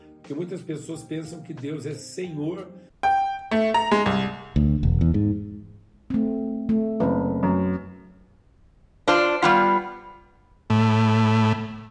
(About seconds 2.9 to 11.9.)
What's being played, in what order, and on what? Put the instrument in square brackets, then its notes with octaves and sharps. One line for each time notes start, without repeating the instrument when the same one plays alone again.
[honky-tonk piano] G5
A3
A#5
G#3
C2
[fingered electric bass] D2
E1
E2
G#2
[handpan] A3 C4
A3
[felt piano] F#1 [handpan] C4 B4
[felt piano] F#2
[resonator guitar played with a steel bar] D4 F4 C5 D5
G3 B3 F4
[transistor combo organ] A2